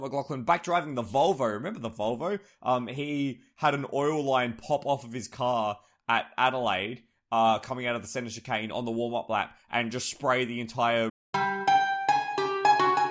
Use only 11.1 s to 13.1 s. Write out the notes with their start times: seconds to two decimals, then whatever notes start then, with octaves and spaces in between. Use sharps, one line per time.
11.34 G3
11.67 G5
12.08 G#5
12.38 G4
12.65 G#5
12.79 F#4
12.97 G#5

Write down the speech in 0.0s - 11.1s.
McLaughlin, back driving the Volvo, remember the Volvo? Um, he had an oil line pop off of his car at Adelaide, uh, coming out of the center chicane on the warm-up lap and just spray the entire